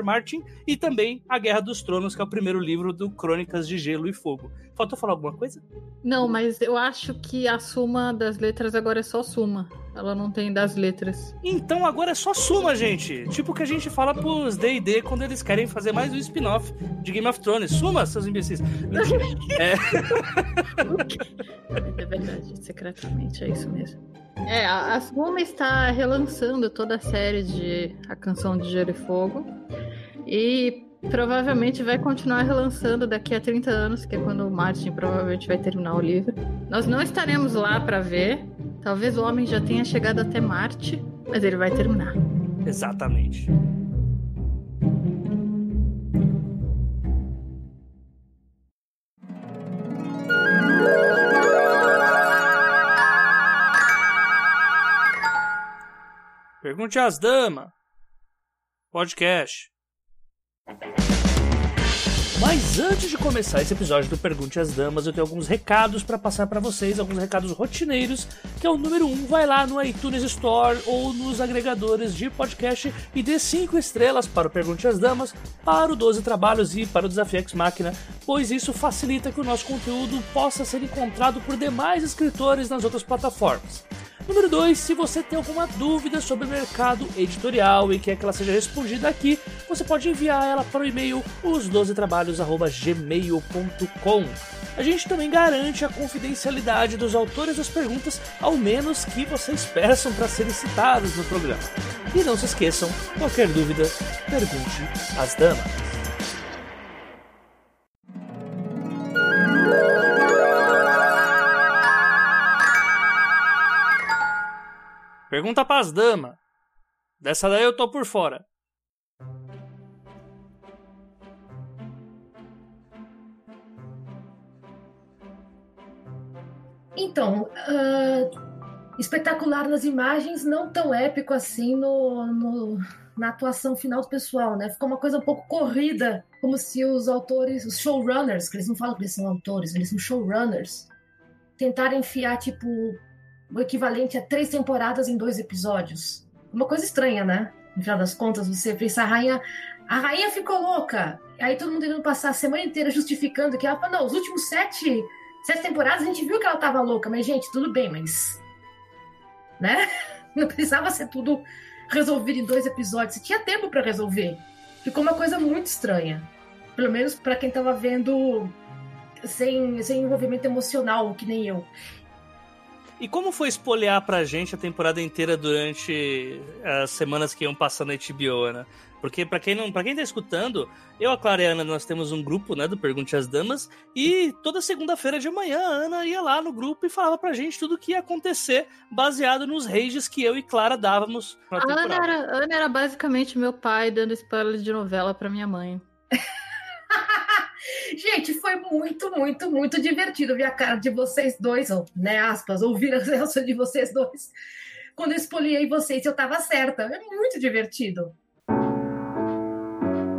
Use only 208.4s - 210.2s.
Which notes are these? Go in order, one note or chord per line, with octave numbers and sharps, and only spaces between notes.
C#2 B2 A3 C#4
A2 A3 E4
F#2 F#3 C#4 E4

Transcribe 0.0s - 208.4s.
Martin, e também A Guerra dos Tronos, que é o primeiro livro do Crônicas de Gelo e Fogo. Faltou falar alguma coisa? Não, mas eu acho que a suma das letras agora é só suma. Ela não tem das letras. Então agora é só suma, gente. Tipo o que a gente fala pros D&D quando eles querem fazer mais um spin-off de Game of Thrones. Suma, seus imbecis. é. é verdade, secretamente, é isso mesmo. É, a, a Suma está relançando toda a série de A Canção de Gelo e Fogo. E provavelmente vai continuar relançando daqui a 30 anos, que é quando o Martin provavelmente vai terminar o livro. Nós não estaremos lá para ver, Talvez o homem já tenha chegado até Marte, mas ele vai terminar. Exatamente. Pergunte às damas. Podcast. Mas antes de começar esse episódio do Pergunte às Damas, eu tenho alguns recados para passar para vocês, alguns recados rotineiros, que é o número 1, um, vai lá no iTunes Store ou nos agregadores de podcast e dê 5 estrelas para o Pergunte às Damas, para o 12 Trabalhos e para o Desafio X Máquina, pois isso facilita que o nosso conteúdo possa ser encontrado por demais escritores nas outras plataformas. Número 2, se você tem alguma dúvida sobre o mercado editorial e quer que ela seja respondida aqui, você pode enviar ela para o e-mail os12trabalhos@gmail.com. A gente também garante a confidencialidade dos autores das perguntas, ao menos que vocês peçam para serem citados no programa. E não se esqueçam, qualquer dúvida, pergunte às damas. Pergunta pras damas. Dessa daí eu tô por fora. Então, uh, espetacular nas imagens, não tão épico assim no, no, na atuação final do pessoal, né? Ficou uma coisa um pouco corrida, como se os autores, os showrunners, que eles não falam que eles são autores, eles são showrunners, tentaram enfiar, tipo, o equivalente a três temporadas em dois episódios. Uma coisa estranha, né? No final das contas, você pensa, a rainha, a rainha ficou louca. Aí todo mundo tentando passar a semana inteira justificando que ela falou, não, os últimos sete, sete temporadas a gente viu que ela tava louca, mas gente, tudo bem, mas. Né? Não precisava ser tudo resolvido em dois episódios. Você tinha tempo para resolver. Ficou uma coisa muito estranha. Pelo menos para quem tava vendo sem, sem envolvimento emocional, que nem eu. E como foi espoliar pra gente a temporada inteira durante as semanas que iam passando na HBO, né? Porque para quem não, para quem tá escutando, eu, a Clara e a Ana, nós temos um grupo, né, do Pergunte às Damas, e toda segunda-feira de manhã a Ana ia lá no grupo e falava pra gente tudo o que ia acontecer, baseado nos rages que eu e Clara dávamos na a Ana era, a Ana era basicamente meu pai dando spoiler de novela pra minha mãe. Gente, foi muito, muito, muito divertido ver a cara de vocês dois, ou, né, aspas, ouvir a reação de vocês dois. Quando eu espoliei vocês, eu tava certa. É muito divertido.